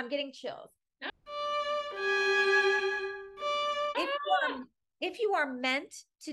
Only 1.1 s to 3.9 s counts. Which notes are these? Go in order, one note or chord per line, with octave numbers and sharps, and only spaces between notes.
D5
G4 G#5
D5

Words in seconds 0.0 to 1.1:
I'm getting chills. If